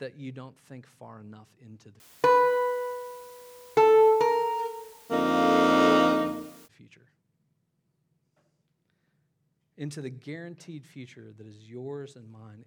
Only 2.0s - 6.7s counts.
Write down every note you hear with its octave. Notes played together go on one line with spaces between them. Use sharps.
B4
A4
A#4
F2 D3 A#3 D#4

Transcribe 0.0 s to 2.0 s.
that you don't think far enough into the